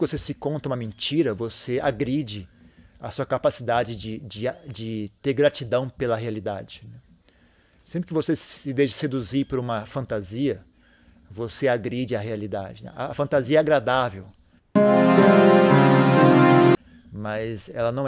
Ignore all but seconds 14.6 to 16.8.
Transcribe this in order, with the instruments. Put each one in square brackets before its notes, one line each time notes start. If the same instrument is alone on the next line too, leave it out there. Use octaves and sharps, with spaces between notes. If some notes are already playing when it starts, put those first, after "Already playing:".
[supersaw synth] C3 F3 C4 F4 [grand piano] G#3
[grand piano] G3
G#3
C#3
D#3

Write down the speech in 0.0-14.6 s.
que você se conta uma mentira, você agride a sua capacidade de, de, de ter gratidão pela realidade. Né? Sempre que você se deixa seduzir por uma fantasia, você agride a realidade. Né? A fantasia é agradável,